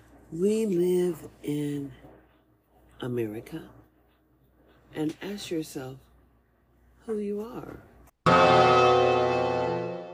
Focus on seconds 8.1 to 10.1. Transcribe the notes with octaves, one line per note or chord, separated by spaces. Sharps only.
F2 B2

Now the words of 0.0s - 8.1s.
we live in America and ask yourself who you are